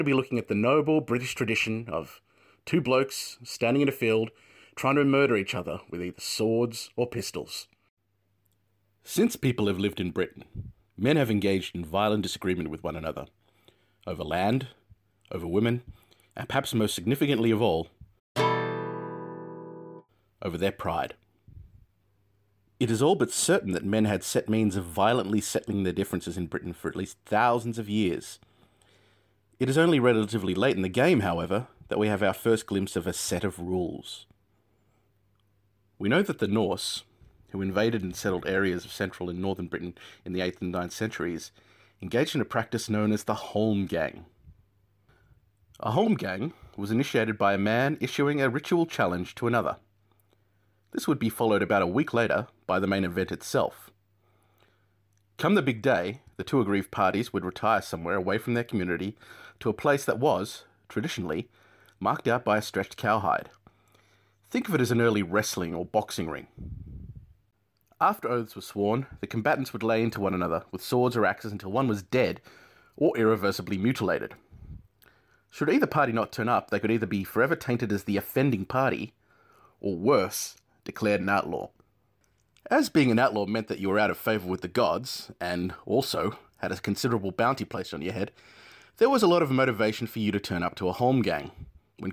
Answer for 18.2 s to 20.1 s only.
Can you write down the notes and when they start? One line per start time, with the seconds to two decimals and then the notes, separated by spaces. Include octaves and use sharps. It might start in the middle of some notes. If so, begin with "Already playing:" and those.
18.36 B2 E3 G3 A4